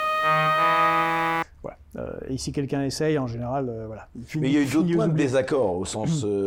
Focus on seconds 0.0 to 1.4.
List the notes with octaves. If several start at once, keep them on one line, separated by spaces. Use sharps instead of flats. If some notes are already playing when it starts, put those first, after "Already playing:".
Already playing: D#5
D#3
E3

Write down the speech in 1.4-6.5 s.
Voilà. Euh, et si quelqu'un essaye, en général, euh, voilà. mais il y a eu d'autres points de désaccord au sens